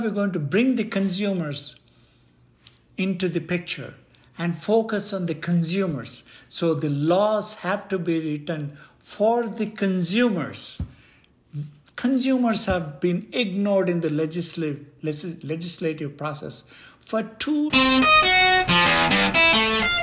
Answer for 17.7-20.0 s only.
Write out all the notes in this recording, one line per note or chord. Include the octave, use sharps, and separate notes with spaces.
C4
D#5
F#4
F3
E2
G2
E4
A3
F5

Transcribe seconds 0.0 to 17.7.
we going to bring the consumers into the picture? and focus on the consumers. So the laws have to be written for the consumers. Consumers have been ignored in the legislative, legislative process for too